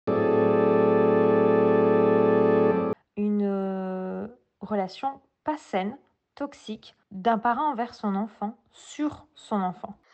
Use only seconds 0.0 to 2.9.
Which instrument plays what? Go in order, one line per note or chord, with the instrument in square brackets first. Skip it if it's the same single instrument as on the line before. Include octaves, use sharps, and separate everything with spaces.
[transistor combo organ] A2 F#3 C4 G#4 A4 D5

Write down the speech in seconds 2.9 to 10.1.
une euh, relation pas saine, toxique, d'un parent envers son enfant, sur son enfant.